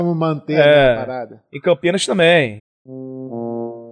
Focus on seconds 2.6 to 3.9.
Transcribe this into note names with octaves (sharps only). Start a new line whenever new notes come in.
C3
A#2